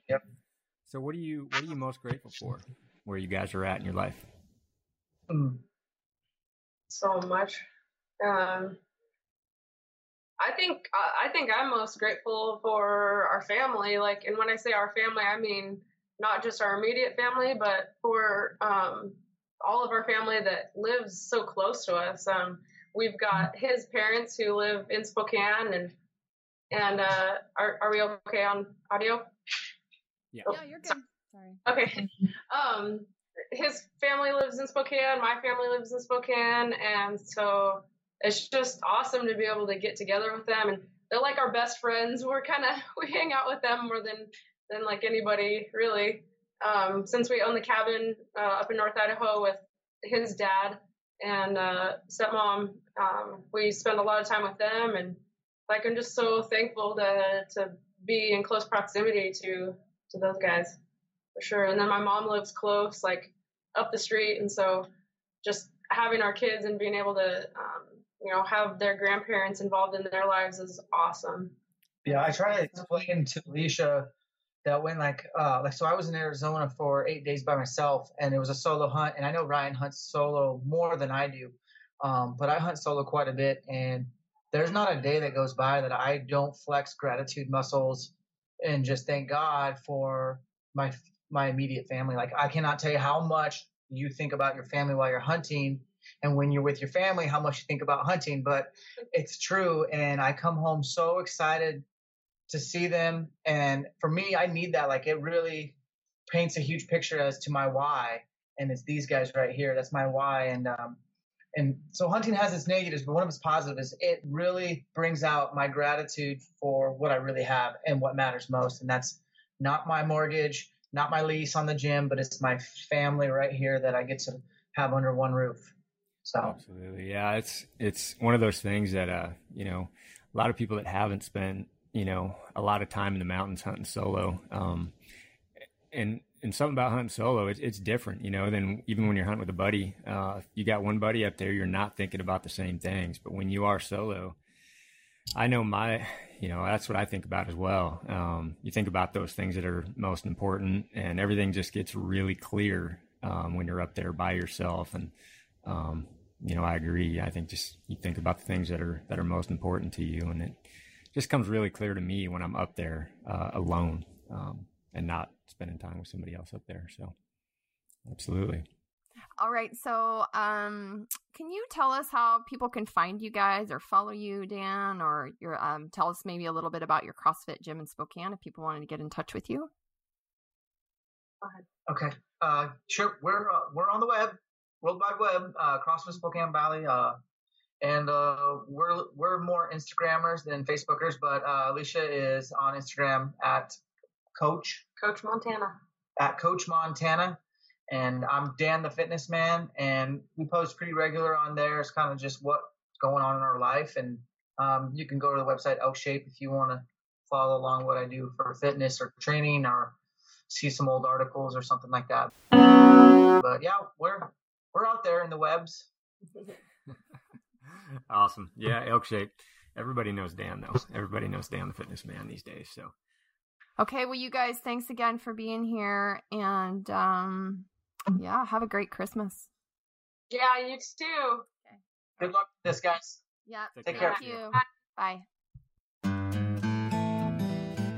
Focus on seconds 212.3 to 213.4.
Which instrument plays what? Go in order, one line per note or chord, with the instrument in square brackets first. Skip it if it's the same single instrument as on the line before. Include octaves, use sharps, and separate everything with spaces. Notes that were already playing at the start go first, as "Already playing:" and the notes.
[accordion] F#3 [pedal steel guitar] B3 [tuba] C#4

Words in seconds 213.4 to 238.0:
But yeah, we're we're out there in the webs. awesome. Yeah, elk shape. Everybody knows Dan though. Everybody knows Dan the fitness man these days. So Okay, well you guys, thanks again for being here and um yeah, have a great Christmas. Yeah, you too. Okay. Good luck with this guys. Yeah. Take Thank care. you. Bye.